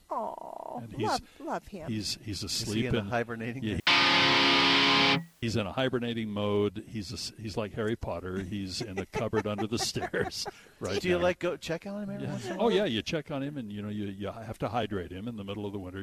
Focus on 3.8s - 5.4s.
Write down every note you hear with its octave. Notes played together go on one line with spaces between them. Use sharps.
C#3 F3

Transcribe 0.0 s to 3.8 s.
Oh, love, love him. He's he's he asleep in a hibernating Yeah, mode?